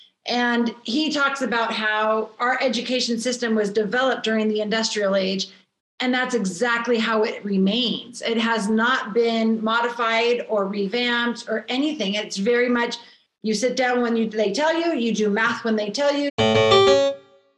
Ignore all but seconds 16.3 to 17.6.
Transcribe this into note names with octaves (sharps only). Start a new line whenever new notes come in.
A2
A2
G4
C#4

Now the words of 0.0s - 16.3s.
And he talks about how our education system was developed during the industrial age and that's exactly how it remains. It has not been modified or revamped or anything. It's very much you sit down when you, they tell you you do math when they tell you